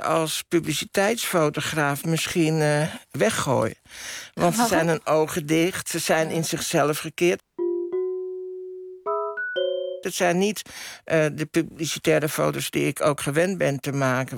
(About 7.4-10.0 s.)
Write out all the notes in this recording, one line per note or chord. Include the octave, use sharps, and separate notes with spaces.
F4 G4
F#4
G#4 E5 B5 D#6 E6
F#6
F#4 C5 C#5 G7